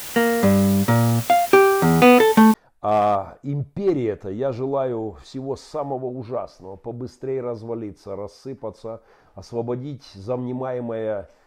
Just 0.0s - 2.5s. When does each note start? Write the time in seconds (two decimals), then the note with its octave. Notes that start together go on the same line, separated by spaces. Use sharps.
0.16 A#3
0.43 G2
0.88 A#2
1.30 F5
1.53 G4
1.82 E2
2.02 B3
2.20 A4
2.37 A3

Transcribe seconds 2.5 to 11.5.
А империи это я желаю всего самого ужасного, побыстрее развалиться, рассыпаться, освободить замнимаемое